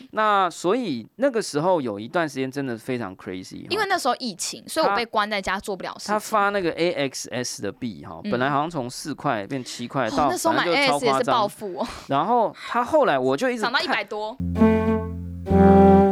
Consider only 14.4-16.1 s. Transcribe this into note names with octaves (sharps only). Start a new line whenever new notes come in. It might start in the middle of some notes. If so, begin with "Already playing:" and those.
Already playing: F2
A3
F2 G3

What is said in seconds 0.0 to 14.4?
那所以那个时候有一段时间真的非常 crazy，因为那时候疫情，所以我被关在家做不了事情。他发那个 AXS 的币哈，嗯本来好像从四块变七块，哦到那时候买反正就超 AS 也夸是暴。富哦，然后他后来我就一直涨到一看百多。